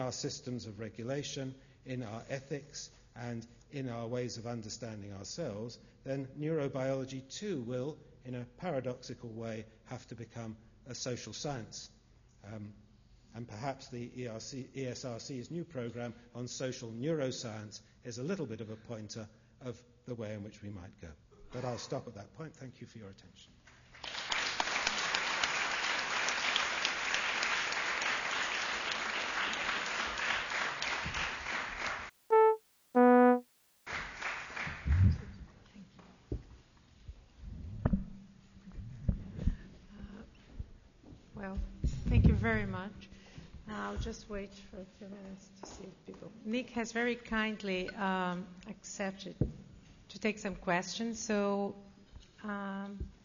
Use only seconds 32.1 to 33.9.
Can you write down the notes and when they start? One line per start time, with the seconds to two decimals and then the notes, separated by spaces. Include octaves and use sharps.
32.31 A4
32.96 B3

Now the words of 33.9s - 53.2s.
very much. I'll just wait for a few minutes to see if people. Nick has very kindly um, accepted to take some questions. So, um,